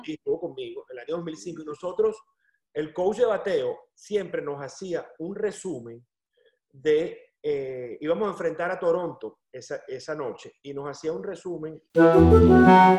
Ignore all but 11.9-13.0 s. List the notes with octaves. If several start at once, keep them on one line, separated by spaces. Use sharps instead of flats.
E3 B4
F#4
E2
A4
E2
F#4
F#3